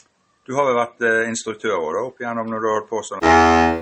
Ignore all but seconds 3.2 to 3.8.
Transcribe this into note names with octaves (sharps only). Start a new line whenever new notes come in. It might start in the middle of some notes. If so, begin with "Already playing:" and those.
E2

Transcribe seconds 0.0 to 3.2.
du har vel vært instruktør instruktør da, opp igjennom når du har holdt på så